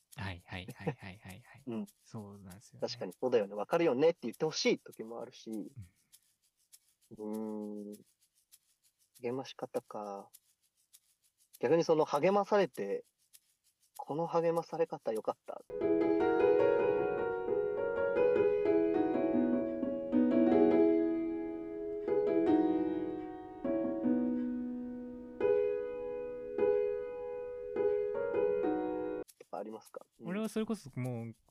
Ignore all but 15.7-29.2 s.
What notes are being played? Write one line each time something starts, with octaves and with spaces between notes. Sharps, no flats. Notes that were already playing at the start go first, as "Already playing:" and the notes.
Already playing: G#4 B4
E4 G#4
E4 G#4
F#4 A#4
G#4 B4
A#4 C#5
G#4 B4
F#4 A#4
F#4 A#4
G#4 B4
A#4 C#5
A#4 C#5
G#4 B4
G#4 B4
E4 G#4
D#4 F#4
C#4 E4
B3 D#4
C#4 E4
C#4
B3 D#4
C#4 E4
F#4
E4 G#4
E4 G#4
G#4 B4
E4 G#4
D#4 F#4
C#4 E4
C#4
B3 D#4
G#4 B4
G#4 B4
G#4 B4
A#4 C#5
G#4 B4
D#4 F#4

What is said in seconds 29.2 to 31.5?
とかありますか、うん。俺はそれこそもう